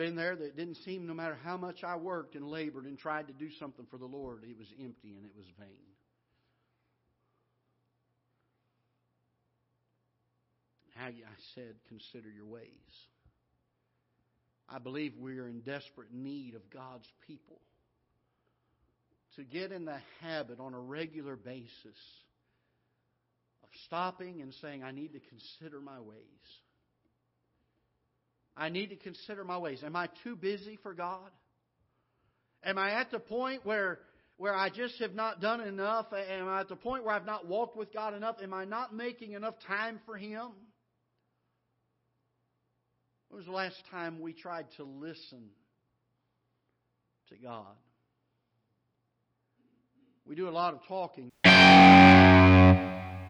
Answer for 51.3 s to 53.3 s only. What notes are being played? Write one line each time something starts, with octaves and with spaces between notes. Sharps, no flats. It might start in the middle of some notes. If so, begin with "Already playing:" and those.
F#2 G5